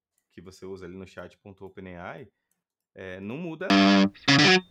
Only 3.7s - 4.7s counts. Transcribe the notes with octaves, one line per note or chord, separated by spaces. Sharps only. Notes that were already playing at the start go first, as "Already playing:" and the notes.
Already playing: G2
C#3
D3
G3
F#3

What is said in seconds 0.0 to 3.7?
que você usa ali no chat.openai, é, não muda